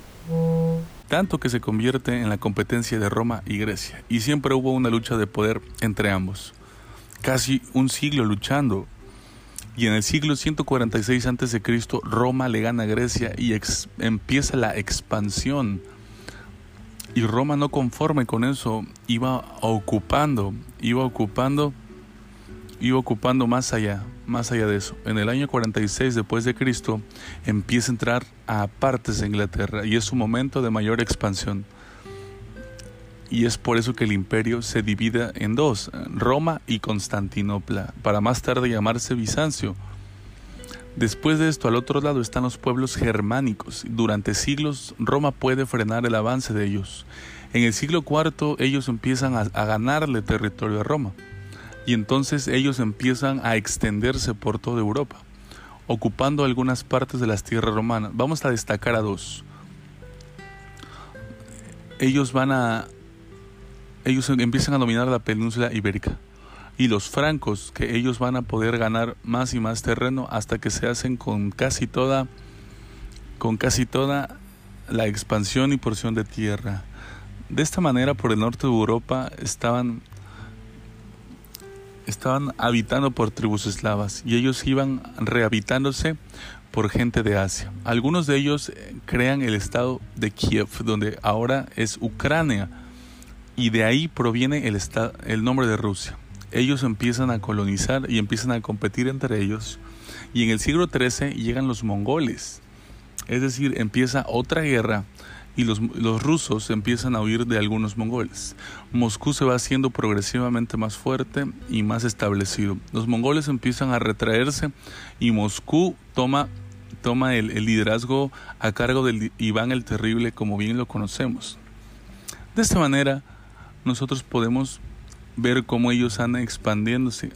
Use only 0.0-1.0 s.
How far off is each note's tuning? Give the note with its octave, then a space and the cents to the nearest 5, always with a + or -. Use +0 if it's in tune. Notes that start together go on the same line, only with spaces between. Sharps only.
E3 -5